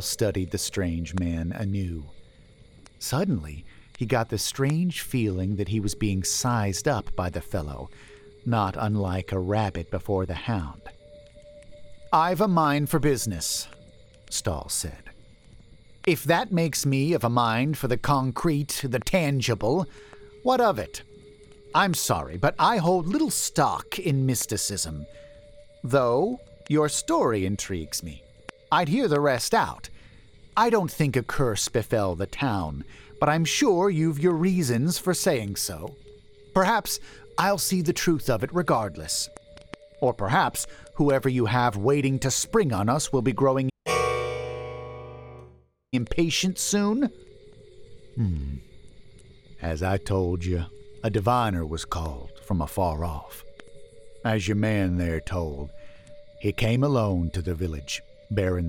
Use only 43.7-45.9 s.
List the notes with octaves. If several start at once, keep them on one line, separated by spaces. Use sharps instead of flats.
D2 B2 F#4 G4 A#4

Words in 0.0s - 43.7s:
studied the strange man anew. Suddenly, he got the strange feeling that he was being sized up by the fellow, not unlike a rabbit before the hound. I've a mind for business, Stahl said. If that makes me of a mind for the concrete, the tangible, what of it? I'm sorry, but I hold little stock in mysticism. Though your story intrigues me. I'd hear the rest out. I don't think a curse befell the town, but I'm sure you've your reasons for saying so. Perhaps I'll see the truth of it regardless. Or perhaps whoever you have waiting to spring on us will be growing